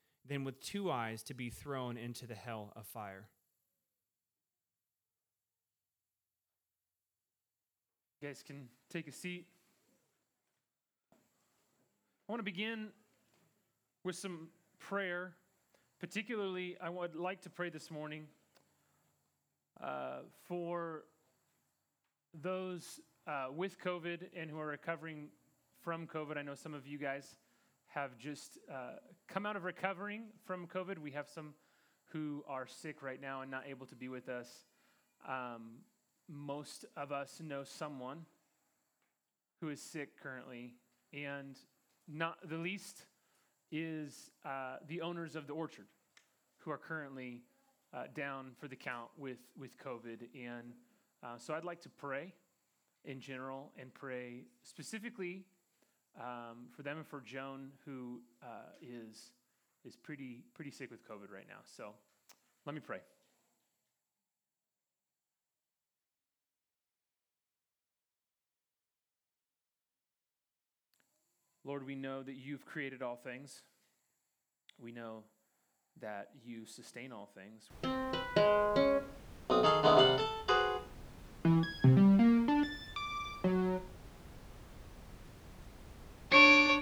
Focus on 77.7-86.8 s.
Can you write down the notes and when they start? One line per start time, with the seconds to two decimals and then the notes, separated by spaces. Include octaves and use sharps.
77.84 C4
78.13 B4
78.36 G#3
78.76 C#4
79.50 B1 C4 D#6
79.63 D#3 G#4 A4 F5
79.83 D3 D#3 G#3 B3 E4
79.97 C3 G3 F5 F#5 B5
80.18 A4 A5
80.48 F#4 G#4 B4 C5
81.45 E3
81.63 G#6
81.84 C3
81.97 G3
82.19 A#3
82.48 D4
82.63 A6
82.96 D6
83.44 F#3
86.32 D4 C#5 D7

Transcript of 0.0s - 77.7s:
than with two eyes to be thrown into the hell of fire. You guys can take a seat. I want to begin with some prayer. Particularly, I would like to pray this morning uh, for those uh, with COVID and who are recovering from COVID. I know some of you guys have just uh, come out of recovering from COVID. We have some who are sick right now and not able to be with us. Um, most of us know someone who is sick currently, and not the least is uh, the owners of the orchard who are currently uh, down for the count with, with COVID. And uh, so I'd like to pray in general and pray specifically um, for them and for Joan, who uh, is is pretty, pretty sick with COVID right now. So let me pray. Lord, we know that you've created all things. We know that you sustain all things.